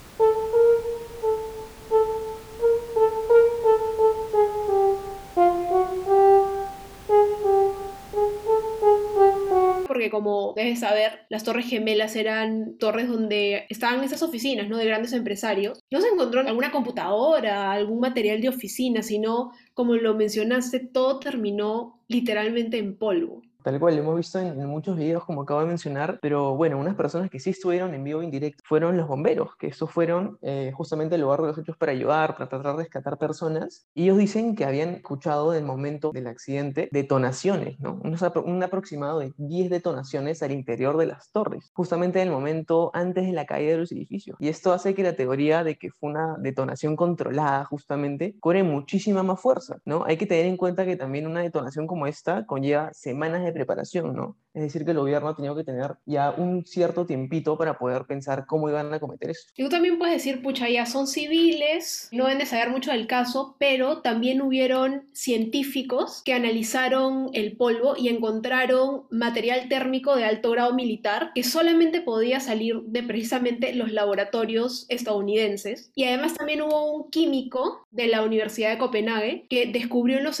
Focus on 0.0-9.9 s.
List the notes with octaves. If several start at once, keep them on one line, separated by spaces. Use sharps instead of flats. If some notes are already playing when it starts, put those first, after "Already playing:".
A4
A#4
A4
A4
A#4
A4
A#4
A4
A4
G#4
G4
F4
F#4
G4
G#4
G4
G#4
A4
G#4
G4
F#4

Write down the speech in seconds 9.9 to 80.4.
porque como debes saber, las torres gemelas eran torres donde estaban esas oficinas, ¿no? De grandes empresarios. No se encontró alguna computadora, algún material de oficina, sino, como lo mencionaste, todo terminó literalmente en polvo. Tal cual, lo hemos visto en, muchos videos, como acabo de mencionar, pero bueno, unas personas que sí estuvieron en vivo indirecto fueron los bomberos, que estos fueron eh, justamente el lugar de los hechos para ayudar, para tratar de rescatar personas. Y ellos dicen que habían escuchado del momento del accidente detonaciones, ¿no? Un, un aproximado de 10 detonaciones al interior de las torres, justamente en el momento antes de la caída de los edificios. Y esto hace que la teoría de que fue una detonación controlada, justamente, cobre muchísima más fuerza, ¿no? Hay que tener en cuenta que también una detonación como esta conlleva semanas de preparación, ¿no? Es decir, que el gobierno ha tenido que tener ya un cierto tiempito para poder pensar cómo iban a cometer eso. Y tú también puedes decir, pucha, ya son civiles, no deben de saber mucho del caso, pero también hubieron científicos que analizaron el polvo y encontraron material térmico de alto grado militar que solamente podía salir de precisamente los laboratorios estadounidenses. Y además también hubo un químico de la Universidad de Copenhague que descubrió en los